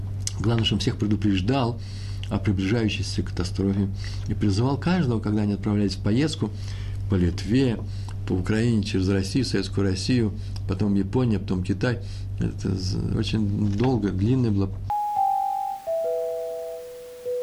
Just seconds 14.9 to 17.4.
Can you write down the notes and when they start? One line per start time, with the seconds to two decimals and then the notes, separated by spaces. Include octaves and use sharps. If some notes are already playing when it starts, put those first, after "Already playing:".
Already playing: G#5
15.16 G5
15.87 E5
16.04 B4
17.26 B4